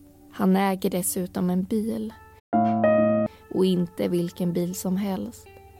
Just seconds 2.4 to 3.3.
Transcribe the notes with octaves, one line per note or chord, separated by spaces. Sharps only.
A2 F5
D#5
A2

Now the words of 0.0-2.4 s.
Han äger dessutom en bil